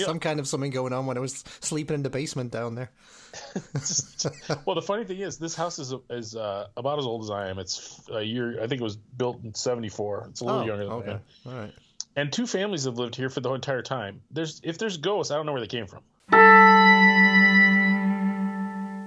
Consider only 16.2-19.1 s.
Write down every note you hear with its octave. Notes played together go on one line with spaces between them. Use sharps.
G3 A4 B5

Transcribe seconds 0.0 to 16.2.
some kind of something going on when I was sleeping in the basement down there. well, the funny thing is, this house is is uh, about as old as I am. It's a year. I think it was built in '74. It's a little Oh, younger than okay. All right. And two families have lived here for the whole entire time. There's if there's ghosts, I don't know where they came from.